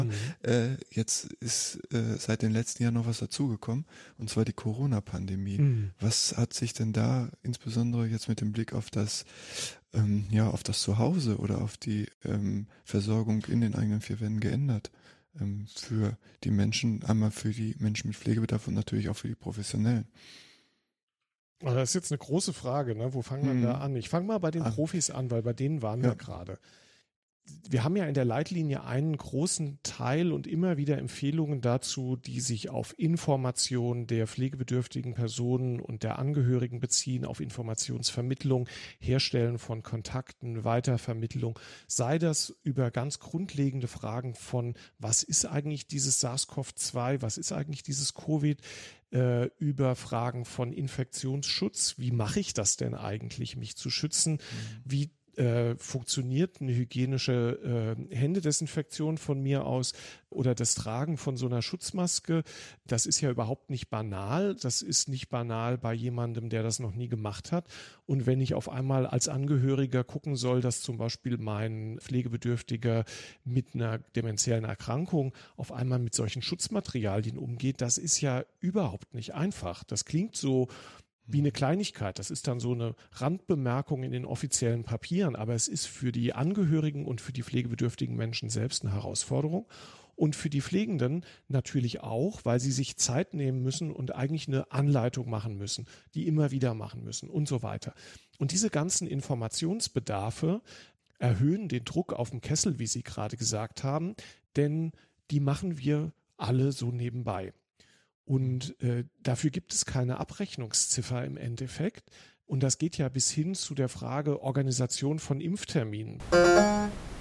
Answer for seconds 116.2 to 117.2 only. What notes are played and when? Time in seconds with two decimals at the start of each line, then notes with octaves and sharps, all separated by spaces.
116.33 F3
116.44 F3
116.56 G#3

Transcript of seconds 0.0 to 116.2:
Mhm. Äh, jetzt ist äh, seit den letzten Jahren noch was dazugekommen und zwar die Corona-Pandemie. Mhm. Was hat sich denn da insbesondere jetzt mit dem Blick auf das ähm, ja auf das Zuhause oder auf die ähm, Versorgung in den eigenen vier Wänden geändert? Ähm, für die Menschen, einmal für die Menschen mit Pflegebedarf und natürlich auch für die Professionellen. Oh, das ist jetzt eine große Frage, ne? Wo fangen wir mhm. da an? Ich fange mal bei den ah. Profis an, weil bei denen waren ja. wir gerade wir haben ja in der Leitlinie einen großen Teil und immer wieder Empfehlungen dazu, die sich auf Information der pflegebedürftigen Personen und der Angehörigen beziehen, auf Informationsvermittlung, Herstellen von Kontakten, Weitervermittlung, sei das über ganz grundlegende Fragen von, was ist eigentlich dieses SARS-CoV-2, was ist eigentlich dieses Covid, äh, über Fragen von Infektionsschutz, wie mache ich das denn eigentlich, mich zu schützen, mhm. wie äh, funktioniert eine hygienische äh, Händedesinfektion von mir aus oder das Tragen von so einer Schutzmaske, das ist ja überhaupt nicht banal. Das ist nicht banal bei jemandem, der das noch nie gemacht hat. Und wenn ich auf einmal als Angehöriger gucken soll, dass zum Beispiel mein Pflegebedürftiger mit einer demenziellen Erkrankung auf einmal mit solchen Schutzmaterialien umgeht, das ist ja überhaupt nicht einfach. Das klingt so wie eine Kleinigkeit. Das ist dann so eine Randbemerkung in den offiziellen Papieren, aber es ist für die Angehörigen und für die pflegebedürftigen Menschen selbst eine Herausforderung und für die Pflegenden natürlich auch, weil sie sich Zeit nehmen müssen und eigentlich eine Anleitung machen müssen, die immer wieder machen müssen und so weiter. Und diese ganzen Informationsbedarfe erhöhen den Druck auf dem Kessel, wie Sie gerade gesagt haben, denn die machen wir alle so nebenbei. Und äh, dafür gibt es keine Abrechnungsziffer im Endeffekt. Und das geht ja bis hin zu der Frage Organisation von Impfterminen.